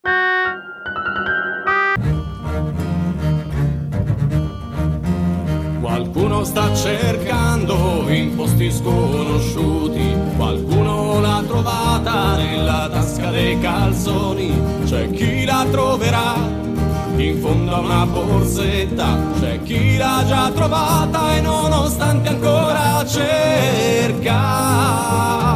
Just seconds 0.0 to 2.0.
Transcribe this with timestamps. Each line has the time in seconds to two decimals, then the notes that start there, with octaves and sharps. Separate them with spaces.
0.06 F#4 G6
0.45 F6
0.86 F#6
0.96 E6
1.06 F6
1.16 F#6
1.26 G6
1.67 G4 D#6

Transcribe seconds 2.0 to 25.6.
Qualcuno sta cercando in posti sconosciuti, qualcuno l'ha trovata nella tasca dei calzoni, c'è chi la troverà in fondo a una borsetta, c'è chi l'ha già trovata e nonostante ancora cerca,